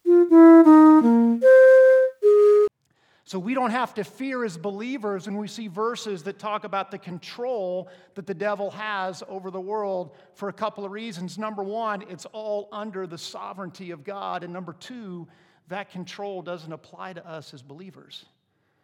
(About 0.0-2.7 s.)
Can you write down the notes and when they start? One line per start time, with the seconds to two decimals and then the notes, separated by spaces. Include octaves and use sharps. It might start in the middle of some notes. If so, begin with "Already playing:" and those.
0.06 F4
0.30 E4
0.65 D#4
1.03 A#3
1.43 C5
2.23 G#4